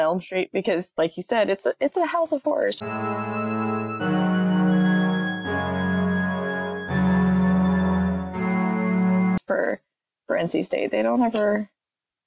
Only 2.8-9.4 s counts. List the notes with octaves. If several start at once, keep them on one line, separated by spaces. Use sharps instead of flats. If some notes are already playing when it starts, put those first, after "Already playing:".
Already playing: A2 G#3 E6
E6
G#2 D#3 F#3 F#6
G#6
G#6
F#2 C#3 G#3
E2 C#3 F#3 A6
A6
A2 F#3 C7